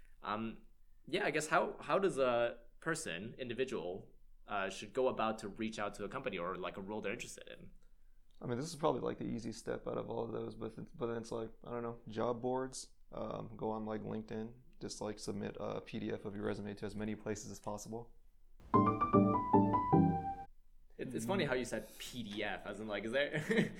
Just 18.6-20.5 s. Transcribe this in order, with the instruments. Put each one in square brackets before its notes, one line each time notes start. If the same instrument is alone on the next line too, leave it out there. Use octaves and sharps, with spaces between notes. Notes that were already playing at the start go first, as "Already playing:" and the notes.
[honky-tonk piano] A2 G3 D4 C6
D6
D6
A2 G3 D4 D6
B5
A2 G3 D4 A5
B5
F#2 E3 G3 G5